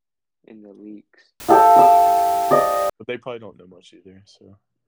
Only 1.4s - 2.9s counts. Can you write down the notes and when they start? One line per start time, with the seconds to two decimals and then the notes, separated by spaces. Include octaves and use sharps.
1.49 G4 A4 D#5 F5
1.76 D6 E6
2.51 D5 D#5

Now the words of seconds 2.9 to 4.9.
but they probably don't know much either. So,